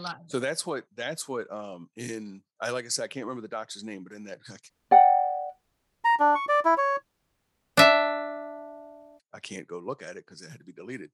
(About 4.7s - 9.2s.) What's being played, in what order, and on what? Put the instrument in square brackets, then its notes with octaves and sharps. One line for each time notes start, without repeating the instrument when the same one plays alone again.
[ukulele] D5 F#5 G5
[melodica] A#5
D4
C#6
D5
E4
C#5
[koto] D4 E5